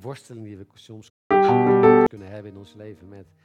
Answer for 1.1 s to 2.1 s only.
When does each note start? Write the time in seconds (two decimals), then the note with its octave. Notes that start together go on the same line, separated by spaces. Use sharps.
1.31 G3 G4
1.48 B2
1.66 G3
1.83 B2 A4